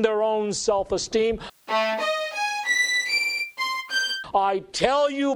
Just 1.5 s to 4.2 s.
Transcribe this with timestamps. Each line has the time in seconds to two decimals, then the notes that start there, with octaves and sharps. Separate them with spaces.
1.69 A3
2.01 D#5
2.34 G#5
2.67 B6
3.09 D7
3.58 C6
3.90 G6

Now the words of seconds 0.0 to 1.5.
their own self esteem,